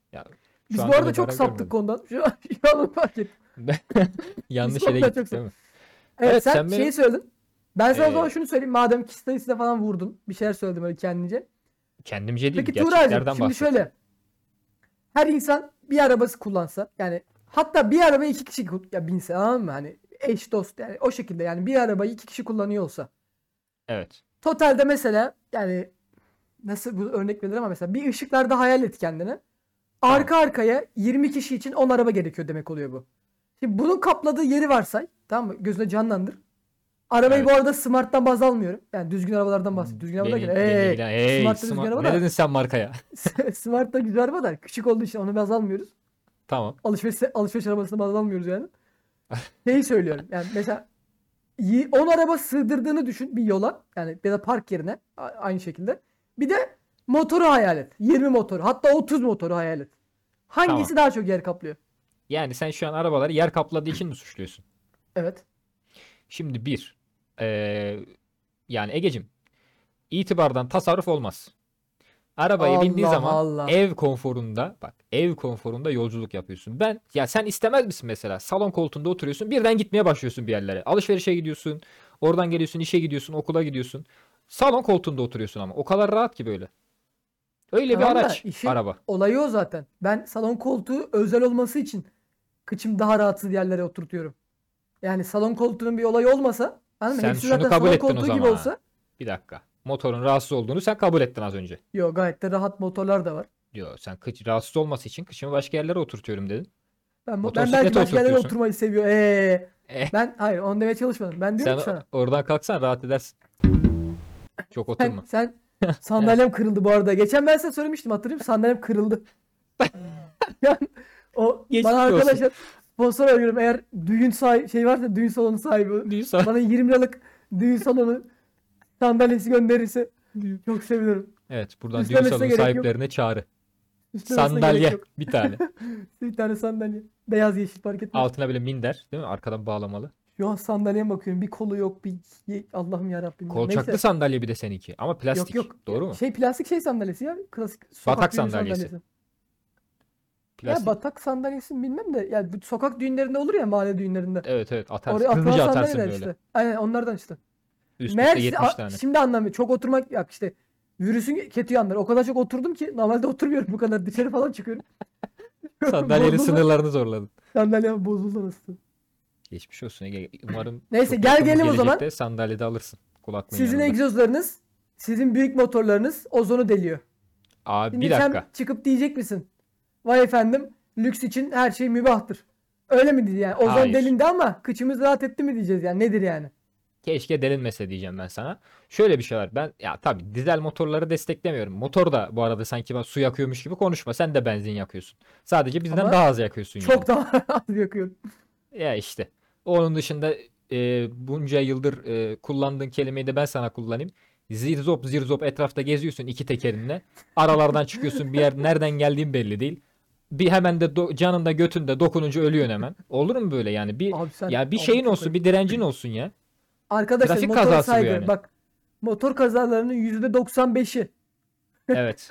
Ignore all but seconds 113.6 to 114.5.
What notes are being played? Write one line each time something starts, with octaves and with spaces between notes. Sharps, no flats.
F#2
D#3
E2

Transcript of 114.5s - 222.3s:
Çok Sen, oturma. sen sandalyem kırıldı bu arada. Geçen ben size söylemiştim musun? Sandalyem kırıldı. yani o Geçmiş bana olsun. arkadaşlar sponsor arıyorum. Eğer düğün sahibi şey varsa düğün salonu sahibi Düğün salonu. bana 20 liralık düğün salonu sandalyesi gönderirse çok sevinirim. Evet buradan düğün Üstlemesine salonu gerek yok. sahiplerine çağrı. Üstlemesine gerek Sandalye yok. bir tane. Bir tane sandalye. Beyaz yeşil fark etmez. Altına böyle minder değil mi? Arkadan bağlamalı. Şu an sandalyeye bakıyorum. Bir kolu yok. Bir Allah'ım yarabbim. Kolçaklı Neyse. sandalye bir de seninki. Ama plastik. Yok yok. Doğru mu? Şey plastik şey sandalyesi ya. Klasik sokak Batak sandalyesi. Ya Plastik. batak sandalyesi bilmem de ya bu sokak düğünlerinde olur ya mahalle düğünlerinde. Evet evet atarsın. Oraya atılan Hızlıca atarsın böyle. işte. Aynen onlardan işte. Üst Meğer üste 70 a- tane. şimdi anlamıyorum. Çok oturmak ya işte virüsün kötü yanları. O kadar çok oturdum ki normalde oturmuyorum bu kadar. Dışarı falan çıkıyorum. Sandalyenin sınırlarını zorladın. Sandalyem bozuldu nasıl? Geçmiş olsun Ege. Umarım Neyse, gel gelelim o zaman. gelecekte sandalyede alırsın. Kulaklığın Sizin yanında. egzozlarınız, sizin büyük motorlarınız ozonu deliyor. Abi Şimdi bir dakika. sen çıkıp diyecek misin? Vay efendim lüks için her şey mübahtır. Öyle mi diyeceğiz yani? Ozon Hayır. delindi ama kıçımız rahat etti mi diyeceğiz yani? Nedir yani? Keşke delinmese diyeceğim ben sana. Şöyle bir şey var. Ben ya tabii dizel motorları desteklemiyorum. Motor da bu arada sanki ben su yakıyormuş gibi konuşma. Sen de benzin yakıyorsun. Sadece bizden Ama daha az yakıyorsun yani. Çok daha az yakıyorum. Ya işte. Onun dışında e, bunca yıldır e, kullandığın kelimeyi de ben sana kullanayım. Zirzop zirzop etrafta geziyorsun iki tekerinle. Aralardan çıkıyorsun bir yer nereden geldiğin belli değil. Bir hemen de do- canında götünde dokununca ölüyorsun hemen. Olur mu böyle yani? Bir Abi sen- ya bir Abi şeyin çok olsun, bir direncin olsun ya. Arkadaşlar Trafik motor kazası bu saygı. yani. Bak motor kazalarının %95'i Evet.